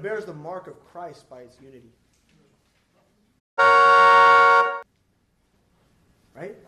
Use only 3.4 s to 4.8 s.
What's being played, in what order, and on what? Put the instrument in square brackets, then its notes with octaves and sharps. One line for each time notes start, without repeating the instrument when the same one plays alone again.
[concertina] A#4 C#5 F#5 A#5